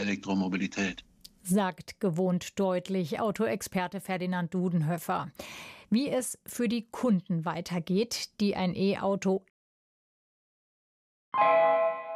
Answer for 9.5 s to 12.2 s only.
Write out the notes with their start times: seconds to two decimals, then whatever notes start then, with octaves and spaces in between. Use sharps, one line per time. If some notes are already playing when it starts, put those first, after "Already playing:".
11.34 C6
11.38 G#5
11.41 E5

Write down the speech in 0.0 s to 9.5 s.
Elektromobilität sagt gewohnt deutlich Autoexperte Ferdinand Dudenhöfer. Wie es für die Kunden weitergeht, die ein E-Auto